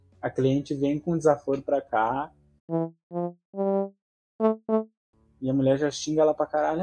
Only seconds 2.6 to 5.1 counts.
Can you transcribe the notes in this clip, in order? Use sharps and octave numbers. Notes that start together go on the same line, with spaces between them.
E3
F3
G3
A3
A3